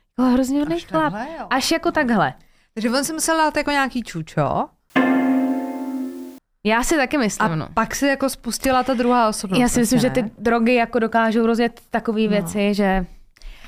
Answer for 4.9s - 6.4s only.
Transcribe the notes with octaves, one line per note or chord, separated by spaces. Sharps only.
C4 C#4 D#4 F4 A4 C5